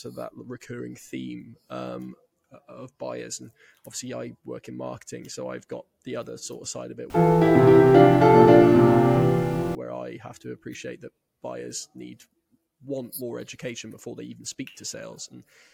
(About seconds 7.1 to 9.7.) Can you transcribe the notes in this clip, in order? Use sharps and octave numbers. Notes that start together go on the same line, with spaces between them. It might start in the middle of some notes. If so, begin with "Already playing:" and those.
E3 F4 A4
E4 G4
C3
E4 G4
F3 D4 F4
F4 A4
A#2
D4 F4
C3
E3
F3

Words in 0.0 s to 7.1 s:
of that recurring theme um, of buyers. And obviously i work in marketing so i've got the other sort of side of it